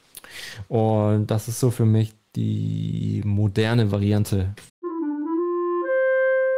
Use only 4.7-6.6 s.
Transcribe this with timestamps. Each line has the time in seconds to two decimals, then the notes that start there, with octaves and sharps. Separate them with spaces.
4.83 F4
4.88 E4
5.01 D4
5.12 D4
5.24 E4
5.36 F4
5.83 C5